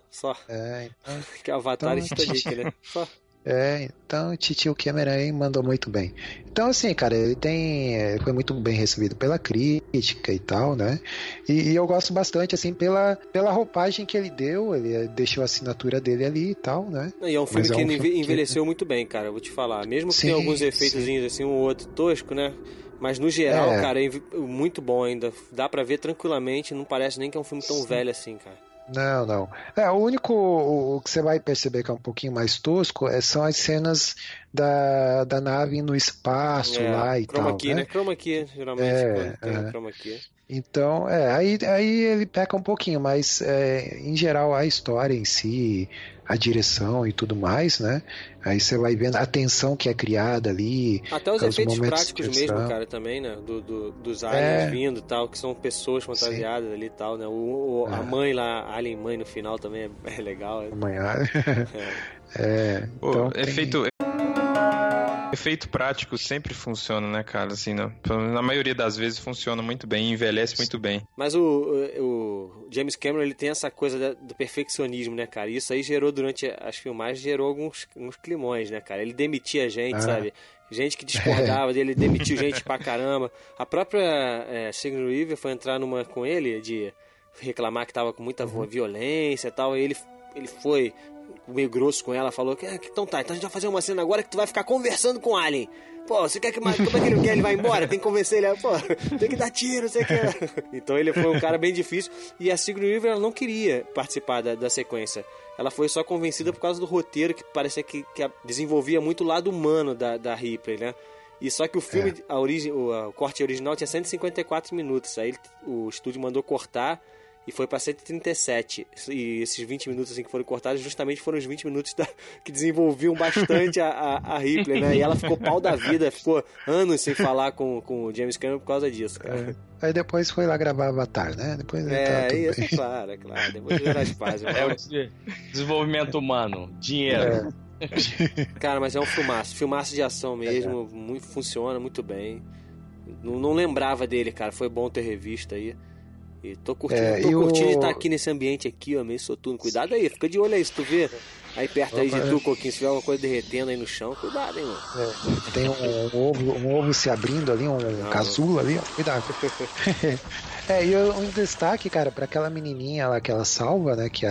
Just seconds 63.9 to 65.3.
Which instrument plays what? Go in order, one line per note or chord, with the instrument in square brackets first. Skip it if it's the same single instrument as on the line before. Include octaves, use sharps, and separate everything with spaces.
[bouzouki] A3 [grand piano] C#4
[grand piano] D4
[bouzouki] A3
[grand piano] C#4
[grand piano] C#4 [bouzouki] F4
[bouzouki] G#3
G#3
B3
A3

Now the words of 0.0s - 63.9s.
Só. É, então. que é Avatar então, e Titanic, né? Só. É, então o Titio Cameron aí mandou muito bem. Então, assim, cara, ele tem. É, foi muito bem recebido pela crítica e tal, né? E, e, eu gosto bastante, assim, pela, pela roupagem que ele deu, ele deixou a assinatura dele ali e tal, né? E é um filme Mas que é um filme envelheceu que... muito bem, cara, vou te falar. Mesmo que sim, tenha alguns efeitos assim, um outro tosco, né? Mas no geral, é. cara, é muito bom ainda. Dá pra ver tranquilamente, não parece nem que é um filme tão sim. velho assim, cara. Não, não. É, o único o, que você vai perceber que é um pouquinho mais tosco é, são as cenas da, da nave no espaço é, lá e tal. Key, né? né? Chroma key, geralmente. É, é. Chroma key. Então, é, aí, aí ele peca um pouquinho, mas é, em geral a história em si, a direção e tudo mais, né? Aí você vai vendo a tensão que é criada ali. Até os efeitos práticos mesmo, cara, também, né? Do, do dos aliens é. vindo e tal, que são pessoas fantasiadas Sim. ali e tal, né? O, o A é. mãe lá, a Alien Mãe no final também é, é legal. A mãe é. É, Pô, então efeito, tem...